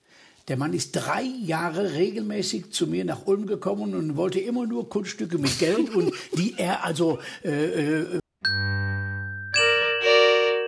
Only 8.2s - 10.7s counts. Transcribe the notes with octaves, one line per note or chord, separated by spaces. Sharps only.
G2 G6
A#4 D5 G#6 E7 F#7
F#4 A#4 D5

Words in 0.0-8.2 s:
Der Mann ist drei Jahre regelmäßig zu mir nach Ulm gekommen und wollte immer nur Kunststücke mit Geld und die er also äh, äh,